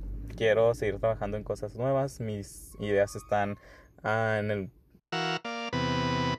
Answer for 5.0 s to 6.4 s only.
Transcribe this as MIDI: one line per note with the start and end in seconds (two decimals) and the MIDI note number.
5.12 5.37 52
5.12 5.37 66
5.12 5.37 70
5.12 5.37 77
5.12 5.37 78
5.12 5.37 88
5.45 5.69 58
5.45 5.69 74
5.45 5.69 77
5.73 6.34 40
5.73 6.34 48
5.73 6.34 59
5.73 6.34 71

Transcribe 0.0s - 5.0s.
quiero seguir trabajando en cosas nuevas. Mis ideas están ah, en el